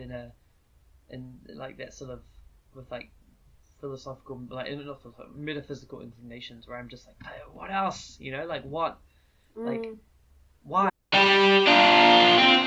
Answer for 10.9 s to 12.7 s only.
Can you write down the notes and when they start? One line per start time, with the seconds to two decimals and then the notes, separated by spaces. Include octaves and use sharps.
11.14 G3 G4
11.67 D4 F4
12.38 C4